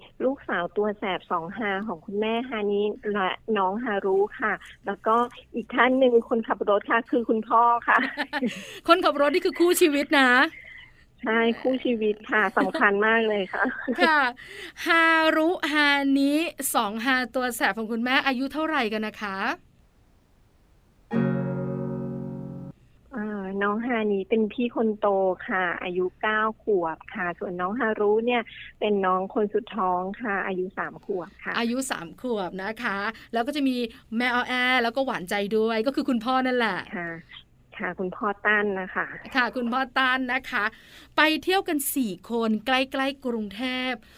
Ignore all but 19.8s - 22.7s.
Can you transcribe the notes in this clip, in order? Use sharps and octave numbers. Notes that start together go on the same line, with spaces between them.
D#2 C#3 F#3 A#3 A#4 G#5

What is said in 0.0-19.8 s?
ลูกสาวตัวแสบสองฮาของคุณแม่ฮานิและน้องฮารุค่ะแล้วก็อีกท่านหนึ่งคนขับรถค่ะ คือคุณพ่อค่ะคนขับรถนี่คือคู่ชีวิตนะใช่คู่ชีวิตค่ะสำคัญมากเลยค่ะค่ะฮารุฮานิสองฮาตัวแสบของคุณแม่อายุเท่าไหร่กันนะคะ